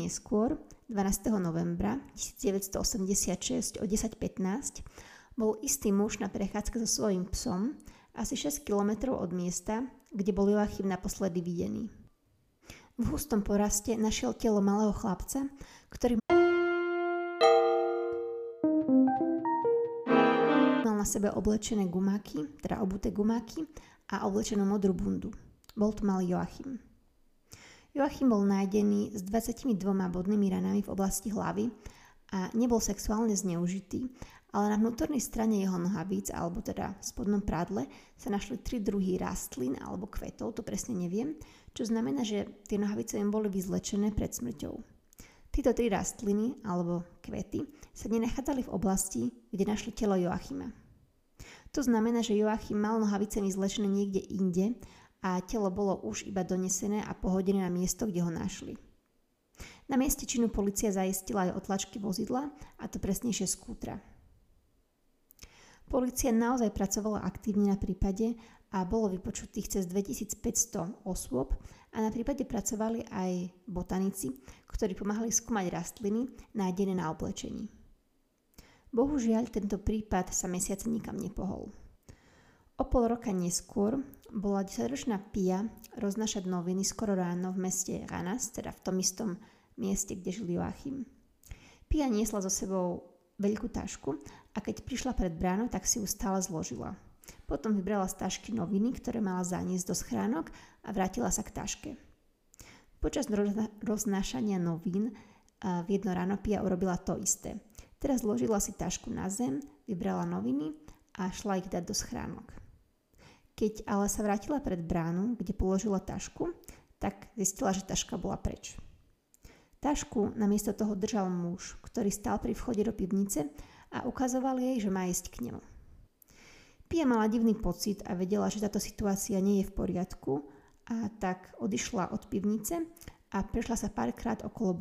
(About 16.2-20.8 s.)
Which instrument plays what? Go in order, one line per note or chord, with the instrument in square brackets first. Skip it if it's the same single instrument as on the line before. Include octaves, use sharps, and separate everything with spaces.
[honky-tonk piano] F4
[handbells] A#4 D#6 [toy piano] E5 G5
[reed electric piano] D#4
C4
G5
E4
A#5
A#4
[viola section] D#3 E3 A#3 C4 G#4 G5
C4 D4 D#4